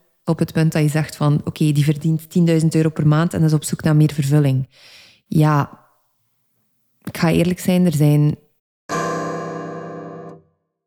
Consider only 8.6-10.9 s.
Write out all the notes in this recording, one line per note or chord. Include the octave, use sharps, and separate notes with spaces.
A#1 G2 E3 C4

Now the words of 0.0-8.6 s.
op het punt dat je zegt van oké, die verdient 10.000 euro per maand en is op zoek naar meer vervulling. Ja, ik ga eerlijk zijn, er zijn